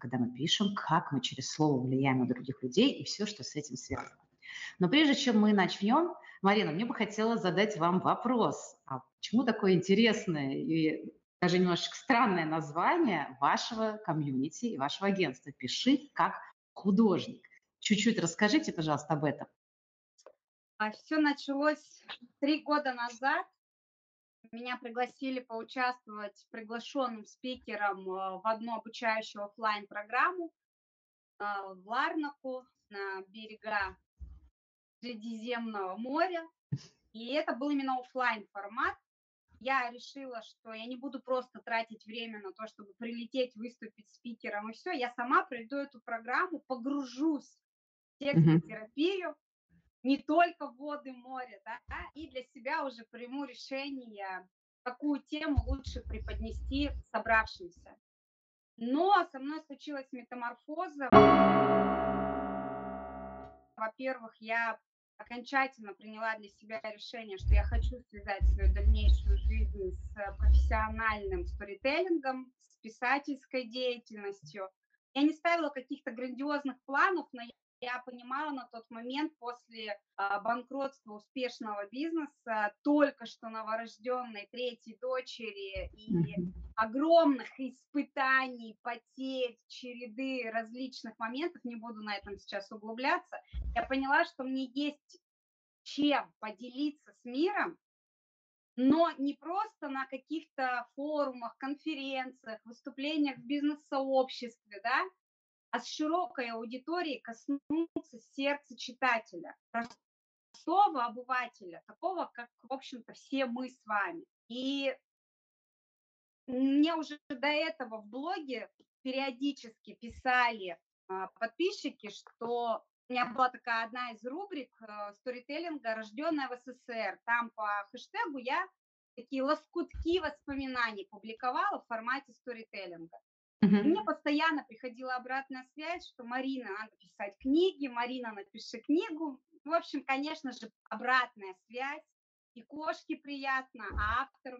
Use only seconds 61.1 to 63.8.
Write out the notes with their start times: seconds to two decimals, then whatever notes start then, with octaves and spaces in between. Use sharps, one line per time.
61.12 C2 C#4 G#4 E5 C#6